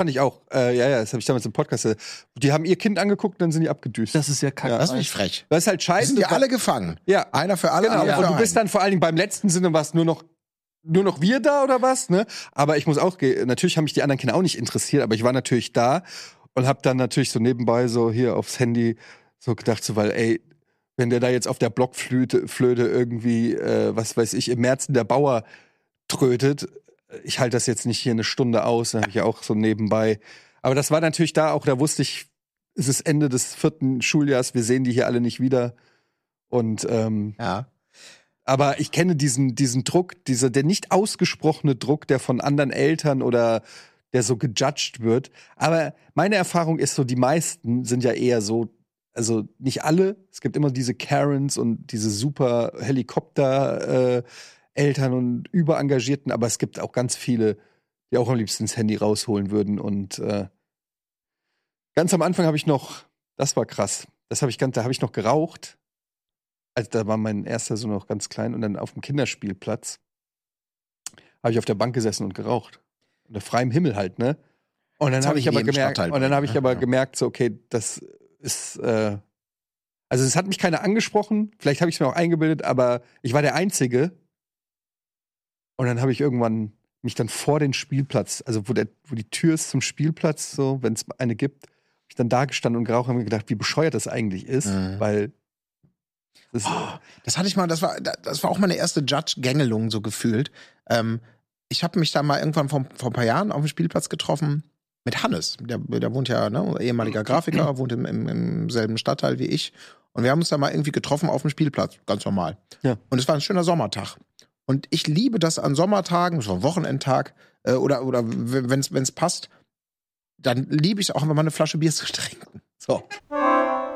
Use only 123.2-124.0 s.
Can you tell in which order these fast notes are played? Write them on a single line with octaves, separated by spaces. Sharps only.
D4 C#5 C5 C4 E4